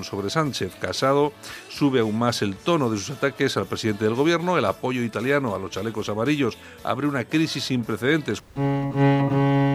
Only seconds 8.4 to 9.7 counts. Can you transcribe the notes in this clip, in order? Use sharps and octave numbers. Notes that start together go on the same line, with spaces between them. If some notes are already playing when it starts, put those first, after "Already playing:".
C#3
C#3
C#3